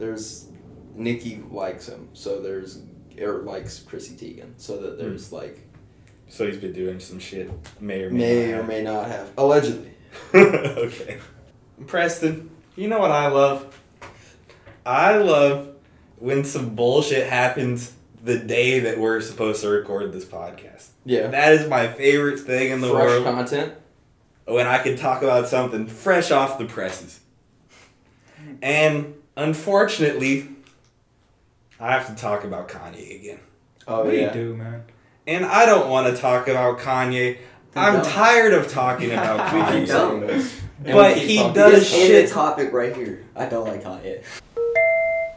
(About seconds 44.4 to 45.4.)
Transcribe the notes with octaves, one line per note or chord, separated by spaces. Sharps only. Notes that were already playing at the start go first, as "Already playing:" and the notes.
A#4
E5 C7